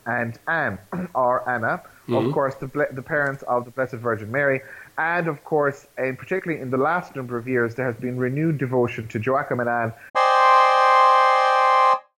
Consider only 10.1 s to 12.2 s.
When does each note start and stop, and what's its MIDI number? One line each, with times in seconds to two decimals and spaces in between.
10.15 11.93 72
10.15 11.93 74
10.15 11.93 75
10.15 11.93 79
10.15 11.93 80
10.15 11.93 84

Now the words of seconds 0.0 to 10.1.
and Anne, or Anna, mm-hmm. of course, the, the parents of the Blessed Virgin Mary. And of course, and particularly in the last number of years, there has been renewed devotion to Joachim and Anne